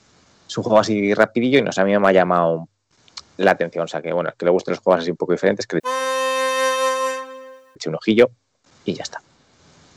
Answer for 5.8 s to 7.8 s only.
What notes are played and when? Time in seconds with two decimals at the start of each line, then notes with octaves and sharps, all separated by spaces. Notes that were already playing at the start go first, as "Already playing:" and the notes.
5.86 C4 C5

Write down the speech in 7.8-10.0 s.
eche un ojillo y ya está.